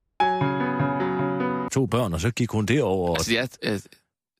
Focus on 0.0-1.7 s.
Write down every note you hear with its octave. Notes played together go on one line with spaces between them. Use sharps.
F#3 G#5
C#3
B3
C#3
F#3
C#3
B3